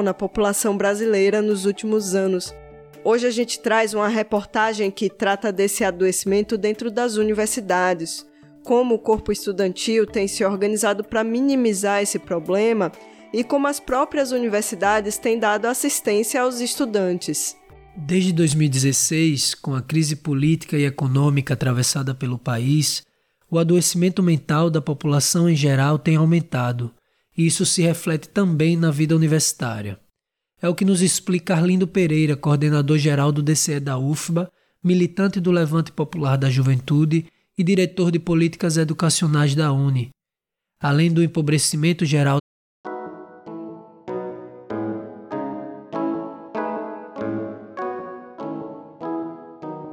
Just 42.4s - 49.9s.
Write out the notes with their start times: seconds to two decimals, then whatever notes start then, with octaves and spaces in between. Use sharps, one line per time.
42.85 A3 D#4 F#4 B4 E5
43.46 E3 A3 E4
44.08 B2 F#3 B3 D#4
44.70 A2 G#3 B3
45.31 C#3 G#3 D#4 G#4
45.93 E3 A3 C#4 E4
46.55 A3 D#4 G#4 B4
47.16 A2 G#3 C#4
47.77 B3 F#4 C#5
48.38 D#3 A3 C#4 E4
49.01 E3 B3 E4 G#4
49.62 D#3 F#3 B3 D#4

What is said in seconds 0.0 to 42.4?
na população brasileira nos últimos anos. Hoje a gente traz uma reportagem que trata desse adoecimento dentro das universidades, como o corpo estudantil tem se organizado para minimizar esse problema e como as próprias universidades têm dado assistência aos estudantes. Desde 2016, com a crise política e econômica atravessada pelo país, o adoecimento mental da população em geral tem aumentado, e isso se reflete também na vida universitária. É o que nos explica Arlindo Pereira, coordenador geral do DCE da UFBA, militante do Levante Popular da Juventude e diretor de políticas educacionais da UNE. Além do empobrecimento geral